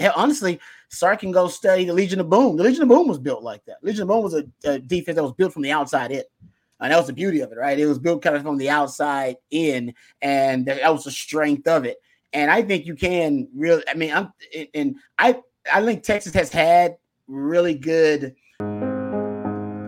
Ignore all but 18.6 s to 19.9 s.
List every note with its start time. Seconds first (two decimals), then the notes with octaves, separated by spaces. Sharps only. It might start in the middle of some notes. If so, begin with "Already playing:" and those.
Already playing: G#2
18.82 C4
19.12 G#3
19.45 G#2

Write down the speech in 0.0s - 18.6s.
Hell, honestly, Sark can go study the Legion of Boom. The Legion of Boom was built like that. Legion of Boom was a, a defense that was built from the outside in. And that was the beauty of it, right? It was built kind of from the outside in, and that was the strength of it. And I think you can really, I mean, I'm and I I think Texas has had really good